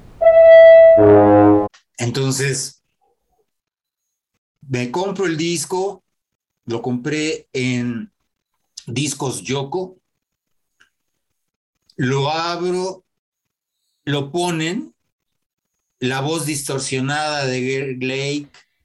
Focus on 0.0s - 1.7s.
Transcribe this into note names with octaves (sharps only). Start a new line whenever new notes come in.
E5
G#2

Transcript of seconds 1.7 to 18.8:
Entonces, me compro el disco, lo compré en Discos Yoko, lo abro, lo ponen, la voz distorsionada de Gary Lake,